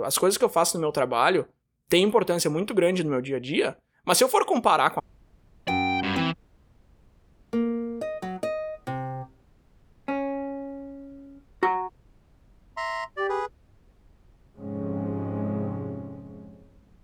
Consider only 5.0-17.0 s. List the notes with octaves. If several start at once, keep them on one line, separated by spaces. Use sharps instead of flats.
F#2 G5
G2
E3 C4
A#3
D#5
F#3
D#5
C3
C#4
F#4 A#5
E5 A#5 C6
G4 D5
G#4 B4
F2 G#2 C3 G#3 C#4